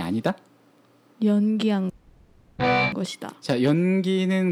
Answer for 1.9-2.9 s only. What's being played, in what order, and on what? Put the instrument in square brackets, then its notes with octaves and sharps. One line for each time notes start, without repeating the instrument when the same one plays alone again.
[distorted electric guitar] C2 D5 [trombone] B3